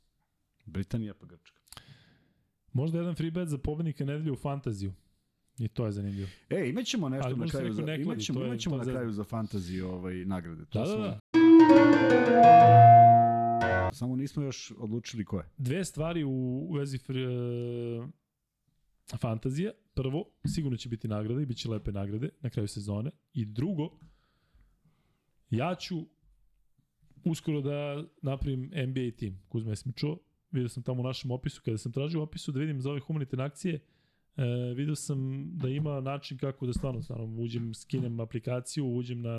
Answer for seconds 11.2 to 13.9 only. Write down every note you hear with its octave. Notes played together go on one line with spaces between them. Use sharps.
E4
D#4
C#4
D4
C4
B3
A#3
E3
A#2
F#2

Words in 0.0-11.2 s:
Britanija pa Grčka. Možda jedan free bet za pobednika nedelje u fantaziju. I to je zanimljivo. E, imaćemo nešto Ali na kraju za, ne kladi, imaćemo, je- imaćemo na kraju za fantasy ovaj, nagrade. To Da, da, smo, da.